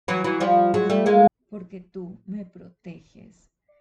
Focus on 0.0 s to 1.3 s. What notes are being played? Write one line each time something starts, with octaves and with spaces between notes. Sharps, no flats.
E3 F#3
E3 F#3
F3 G3
F#3 G#3
G3 A3
G#3 A#3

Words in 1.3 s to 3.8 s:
porque tú me proteges.